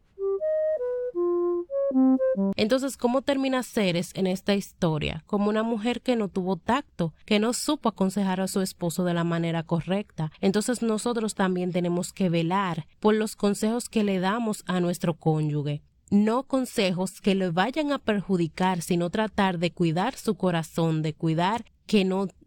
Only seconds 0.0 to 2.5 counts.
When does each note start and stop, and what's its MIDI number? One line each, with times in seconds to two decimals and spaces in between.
0.18 0.35 67
0.40 0.76 75
0.78 1.09 71
1.14 1.60 65
1.70 1.90 73
1.93 2.14 60
2.18 2.32 72
2.36 2.50 55